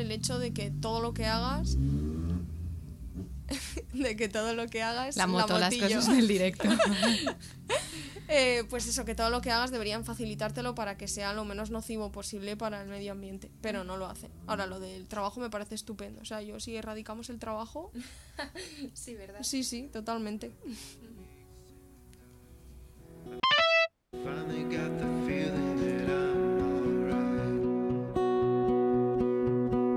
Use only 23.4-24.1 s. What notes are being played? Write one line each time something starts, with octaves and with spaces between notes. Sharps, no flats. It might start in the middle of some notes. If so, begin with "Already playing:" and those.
C6
D5
E5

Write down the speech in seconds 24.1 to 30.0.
finally got the feeling that I'm alright.